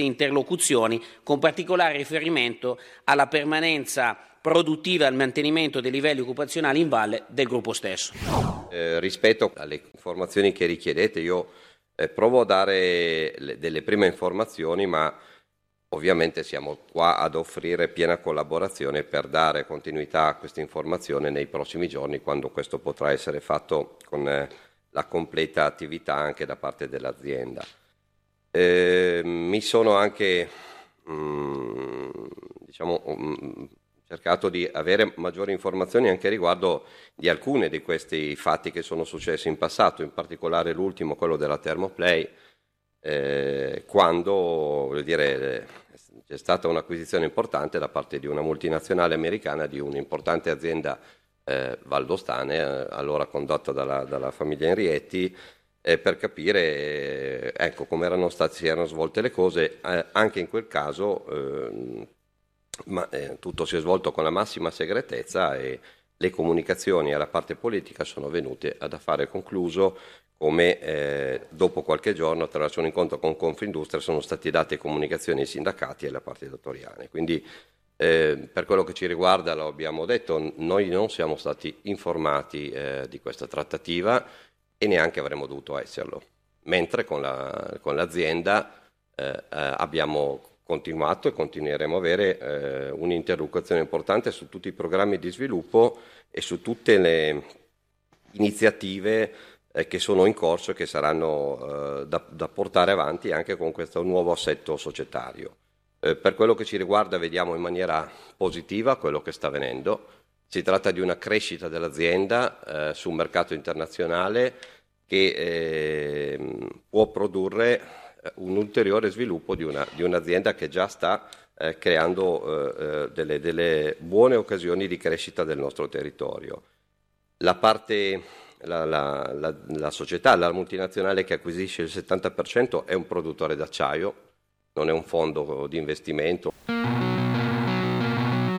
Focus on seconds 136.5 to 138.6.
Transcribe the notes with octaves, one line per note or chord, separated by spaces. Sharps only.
A#3
B2
F#3
B2
A#3
B2
F#3
B2
A#3
B2
F#3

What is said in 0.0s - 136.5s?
interlocuzioni, con particolare riferimento alla permanenza produttiva e al mantenimento dei livelli occupazionali in valle del gruppo stesso. Eh, rispetto alle informazioni che richiedete, io eh, provo a dare le, delle prime informazioni, ma Ovviamente siamo qua ad offrire piena collaborazione per dare continuità a questa informazione nei prossimi giorni, quando questo potrà essere fatto con eh, la completa attività anche da parte dell'azienda. Eh, mi sono anche mm, diciamo, mm, cercato di avere maggiori informazioni anche riguardo di alcuni di questi fatti che sono successi in passato, in particolare l'ultimo, quello della Thermoplay eh, quando dire, c'è stata un'acquisizione importante da parte di una multinazionale americana di un'importante azienda eh, valdostana, eh, allora condotta dalla, dalla famiglia Enrietti, eh, per capire eh, ecco, come erano state, si erano svolte le cose. Eh, anche in quel caso ma, tutto si è svolto con la massima segretezza e le comunicazioni alla parte politica sono venute ad affare concluso come eh, dopo qualche giorno attraverso un incontro con Confindustria sono state date comunicazioni ai sindacati e alle parti datoriane. Quindi eh, per quello che ci riguarda, lo abbiamo detto, noi non siamo stati informati eh, di questa trattativa, e neanche avremmo dovuto esserlo. Mentre con, la, con l'azienda eh, eh, abbiamo continuato e continueremo a avere eh, un'interlocuzione importante su tutti i programmi di sviluppo e su tutte le iniziative eh, che sono in corso e che saranno eh, da, da, portare avanti anche con questo nuovo assetto societario. Eh, per quello che ci riguarda vediamo in maniera positiva quello che sta avvenendo. Si tratta di una crescita dell'azienda eh, su un mercato internazionale che ehm, può produrre eh, un ulteriore sviluppo di, una, di un'azienda che già sta eh, creando eh, eh, delle, delle, buone occasioni di crescita del nostro territorio. La, parte, la, la, la, la società, la multinazionale che acquisisce il 70% è un produttore d'acciaio, non è un fondo di investimento